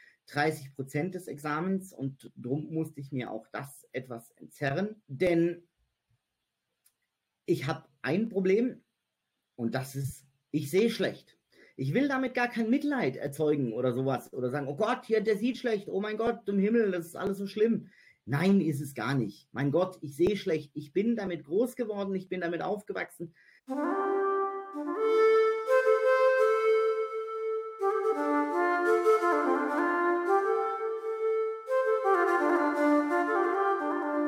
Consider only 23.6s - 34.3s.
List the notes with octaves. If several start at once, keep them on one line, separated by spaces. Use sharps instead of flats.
C4
D4
F4
G4
D4
F4
A4
C5
A4
C5
A4
A4
G4
A4
A4
D4
F4
A4
A4
F4
D4
C4
D4
D4
F4
G4
A4
A4
C5
A4
G4
F4
F4
D4
F4
D4
D4
F4
A4
G4
F4
G4
D4
F4
D4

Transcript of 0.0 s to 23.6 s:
30 Prozent des Examens und darum musste ich mir auch das etwas entzerren, denn ich habe ein Problem und das ist, ich sehe schlecht. Ich will damit gar kein Mitleid erzeugen oder sowas oder sagen, oh Gott, hier, der sieht schlecht, oh mein Gott, im Himmel, das ist alles so schlimm. Nein, ist es gar nicht. Mein Gott, ich sehe schlecht. Ich bin damit groß geworden, ich bin damit aufgewachsen.